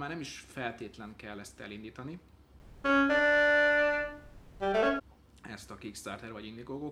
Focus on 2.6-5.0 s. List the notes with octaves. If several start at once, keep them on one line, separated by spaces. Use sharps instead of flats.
C#4
D4
G3
A3
C#4